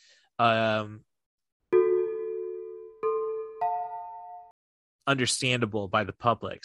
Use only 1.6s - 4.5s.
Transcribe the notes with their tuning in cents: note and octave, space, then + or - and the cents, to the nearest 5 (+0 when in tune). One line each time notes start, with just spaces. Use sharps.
F#4 -20 A4 +0
A4 +0 C6 +0
F5 +30 A5 +35